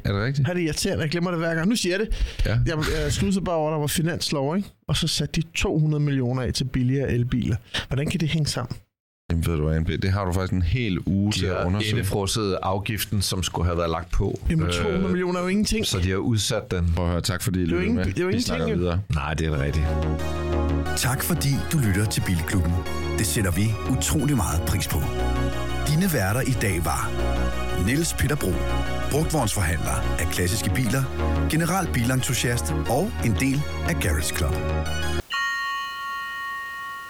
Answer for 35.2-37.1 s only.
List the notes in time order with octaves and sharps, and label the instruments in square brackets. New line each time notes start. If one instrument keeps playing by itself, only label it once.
[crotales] C#6 F6 A#6 F7 F#7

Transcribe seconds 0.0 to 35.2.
Er det rigtigt? Har det irriterende, jeg glemmer det hver gang. Nu siger jeg det. Ja. Jeg, jeg sluttede bare over, der var finanslov, ikke? Og så satte de 200 millioner af til billigere elbiler. Hvordan kan det hænge sammen? Jamen ved du hvad, NP, det har du faktisk en hel uge De til at har undersøge. indefrosset afgiften, som skulle have været lagt på. Jamen 200 millioner er jo ingenting. Så de har udsat den. Prøv at høre, tak fordi I lyttede med. det er jo ingenting, videre. Nej, det er da rigtigt. Tak fordi du lytter til Bilklubben. Det sætter vi utrolig meget pris på. Dine værter i dag var Niels Peter Bro, brugtvognsforhandler af klassiske biler, general bilentusiast og en del af Garage Club.